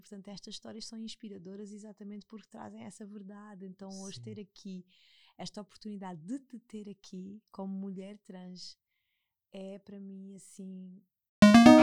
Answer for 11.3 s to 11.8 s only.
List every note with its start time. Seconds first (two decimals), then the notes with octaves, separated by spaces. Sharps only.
11.42 G#3
11.54 A#3
11.66 B3 D#4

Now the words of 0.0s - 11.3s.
Portanto, estas histórias são inspiradoras exatamente porque trazem essa verdade. Então, hoje Sim. ter aqui esta oportunidade de te ter aqui como mulher trans é para mim assim